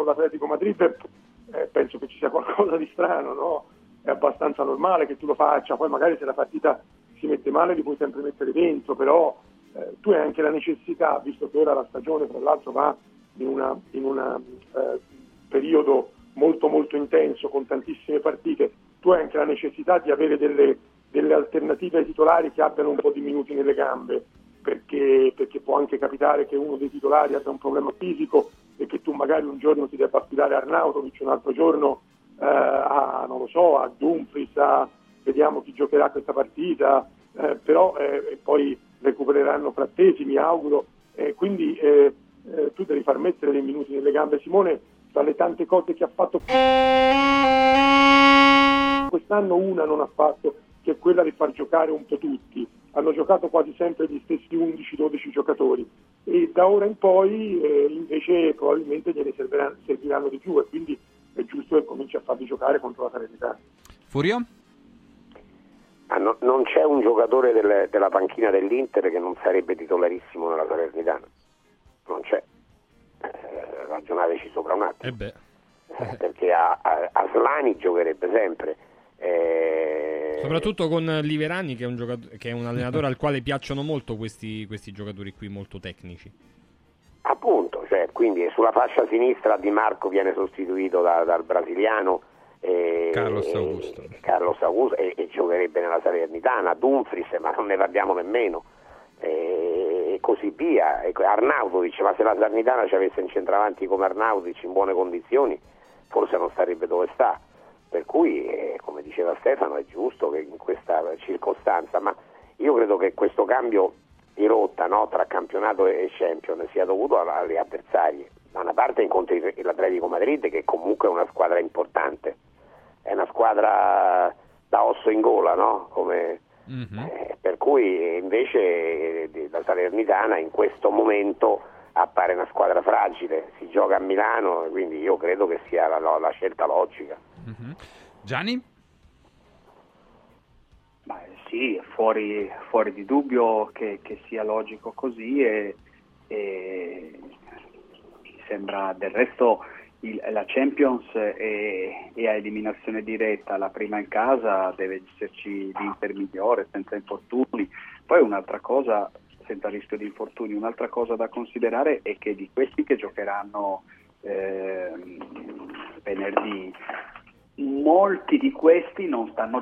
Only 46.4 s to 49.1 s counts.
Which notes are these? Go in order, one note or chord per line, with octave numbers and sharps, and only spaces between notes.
C4
C#4
C4
C#4